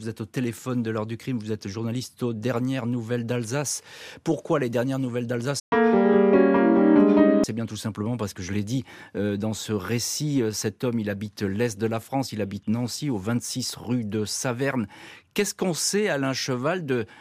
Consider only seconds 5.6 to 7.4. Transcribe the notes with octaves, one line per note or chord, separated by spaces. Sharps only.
A#3 A4
G3
G#4
G3
C#4 F#4
A#3 F4
E4
G3 D#4
G#3 D4
D#4
C#4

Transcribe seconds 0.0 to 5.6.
Vous êtes au téléphone de l'heure du crime, vous êtes journaliste aux dernières nouvelles d'Alsace. Pourquoi les dernières nouvelles d'Alsace?